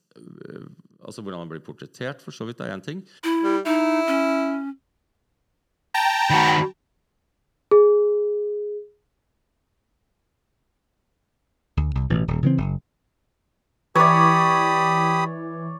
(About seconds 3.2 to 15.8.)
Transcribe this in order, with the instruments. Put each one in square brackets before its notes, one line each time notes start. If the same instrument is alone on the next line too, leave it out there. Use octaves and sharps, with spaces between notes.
[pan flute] E4
[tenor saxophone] G3
[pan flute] D#4 [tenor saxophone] E4
[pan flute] C#4
[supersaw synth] G5 A5 A#5
[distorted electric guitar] D#3 F#4 [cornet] B5
[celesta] G#4
[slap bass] D2
C2
A1 B2 E3
D#1
C#3 E3 C4
F#1
[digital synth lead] E3 [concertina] G4 B5 D#6 [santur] C#5 D5